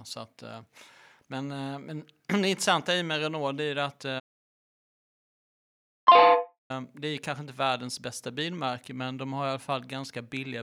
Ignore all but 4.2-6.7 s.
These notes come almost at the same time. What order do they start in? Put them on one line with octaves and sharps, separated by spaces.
C6 F5 B4 A5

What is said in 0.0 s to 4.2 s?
Så att, eh, men, men det intressanta i med Renault det är att